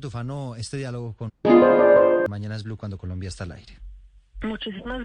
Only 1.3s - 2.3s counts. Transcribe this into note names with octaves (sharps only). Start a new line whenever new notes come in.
G#3 B3 D4 F4 G#4
C5
D5
C5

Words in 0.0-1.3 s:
Trufano, este diálogo con